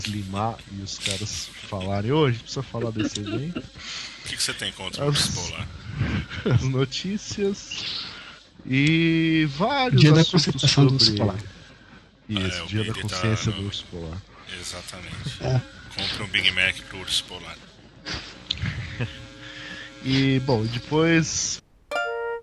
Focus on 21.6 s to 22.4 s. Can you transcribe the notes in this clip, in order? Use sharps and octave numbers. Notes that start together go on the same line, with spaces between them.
D5 F5
A#4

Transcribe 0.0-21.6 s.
limar e os caras falarem, hoje precisa falar desse evento. O que, que, você tem contra o urso polar? As notícias e vários dia assuntos da sobre... do urso polar. Isso, ah, é, dia da consciência tá no... do urso polar. Exatamente. É. Compre um Big Mac pro urso polar. E, bom, depois